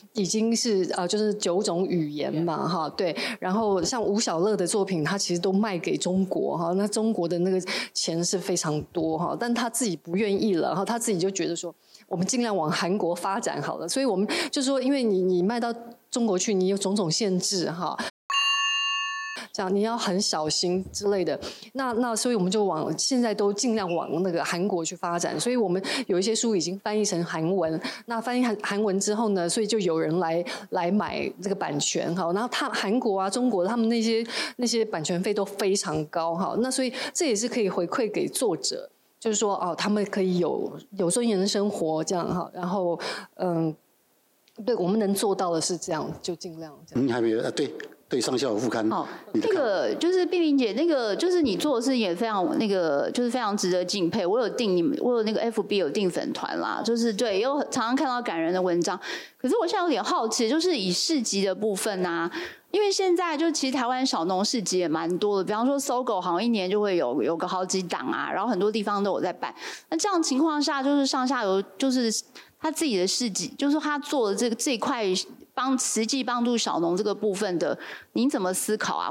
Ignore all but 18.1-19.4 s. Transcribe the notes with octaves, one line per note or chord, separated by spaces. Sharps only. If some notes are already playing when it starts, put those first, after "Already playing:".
C#6 A6 F7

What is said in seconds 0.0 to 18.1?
已经是呃，就是九种语言嘛，哈，对。然后像吴小乐的作品，他其实都卖给中国哈，那中国的那个钱是非常多哈，但他自己不愿意了，然后他自己就觉得说，我们尽量往韩国发展好了。所以我们就说，因为你你卖到。中国去，你有种种限制哈，